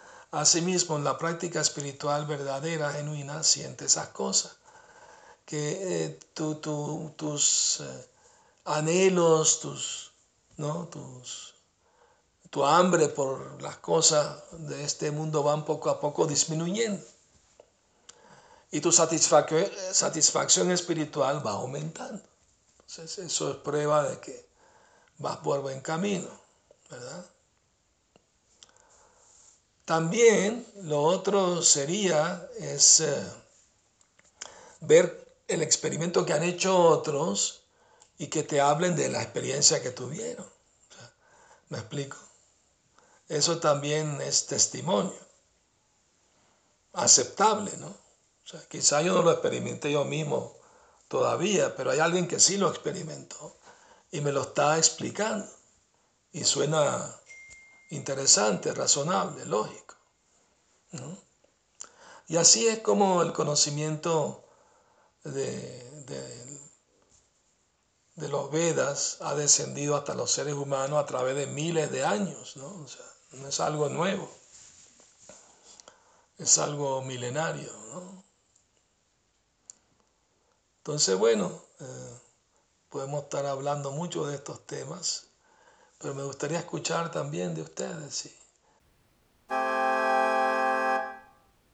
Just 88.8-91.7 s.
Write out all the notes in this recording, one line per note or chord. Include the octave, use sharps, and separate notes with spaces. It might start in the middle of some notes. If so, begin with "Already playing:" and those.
A3 C4 G4 G#5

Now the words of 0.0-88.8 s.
Asimismo, en la práctica espiritual verdadera, genuina, sientes esas cosas. Que eh, tus eh, anhelos, tus, ¿no? tus tu hambre por las cosas de este mundo van poco a poco disminuyendo. Y tu satisfacción espiritual va aumentando. Entonces eso es prueba de que vas por buen camino, ¿verdad? También lo otro sería es eh, ver el experimento que han hecho otros y que te hablen de la experiencia que tuvieron. ¿Me explico? eso también es testimonio. Aceptable, ¿no? O sea, quizá yo no lo experimenté yo mismo todavía, pero hay alguien que sí lo experimentó y me lo está explicando. Y suena interesante, razonable, lógico. Y así es como el conocimiento de, de, de, los Vedas ha descendido hasta los seres humanos a través de miles de años. ¿no? O sea, no es algo nuevo, es algo milenario. ¿no? Entonces, bueno, eh, podemos estar hablando mucho de estos temas, pero me gustaría escuchar también de ustedes, si